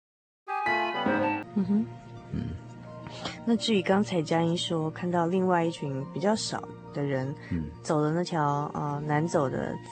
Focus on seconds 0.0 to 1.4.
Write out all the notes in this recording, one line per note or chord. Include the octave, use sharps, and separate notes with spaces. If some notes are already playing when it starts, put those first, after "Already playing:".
G4 G#4 G#5
A3 F4 B5 B6
C#3 G3 B3 B5
G#2 C5
A5